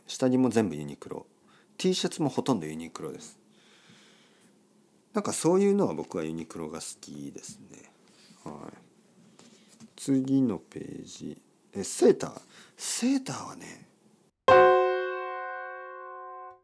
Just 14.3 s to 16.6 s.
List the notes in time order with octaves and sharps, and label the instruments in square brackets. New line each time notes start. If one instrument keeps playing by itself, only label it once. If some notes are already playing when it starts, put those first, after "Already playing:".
[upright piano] F#4 C5